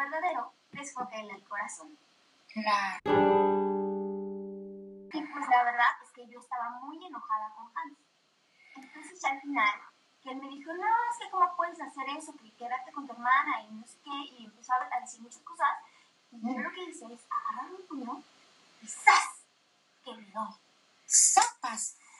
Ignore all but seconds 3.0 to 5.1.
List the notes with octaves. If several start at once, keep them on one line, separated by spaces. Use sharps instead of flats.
G3 D4 G#4